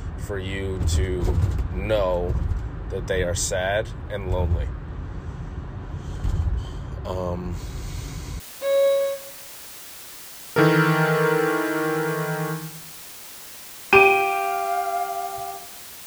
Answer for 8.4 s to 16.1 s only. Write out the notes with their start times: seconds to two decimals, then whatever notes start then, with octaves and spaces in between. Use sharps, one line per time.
8.62 C#5
10.56 D#3 E3 A4 A#4
13.93 G4 F5 D#7